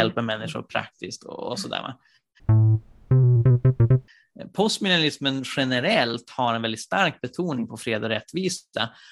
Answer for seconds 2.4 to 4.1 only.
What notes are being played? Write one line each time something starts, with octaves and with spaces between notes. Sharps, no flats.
A2
C3
B2
A#2
C3
B2
C3
A#2
C3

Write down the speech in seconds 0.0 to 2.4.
hjälper människor praktiskt och, och sådär.